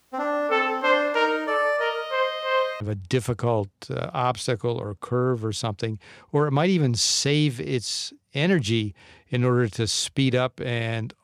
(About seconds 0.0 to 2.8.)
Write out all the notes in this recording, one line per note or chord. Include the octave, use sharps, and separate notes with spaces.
C4
D4
C4 A4
D4 C5
D#4 A#4
A4 D5
A#4 D#5
C5
C5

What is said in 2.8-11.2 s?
of a difficult uh, obstacle or curve or something, or it might even save its energy in order to speed up and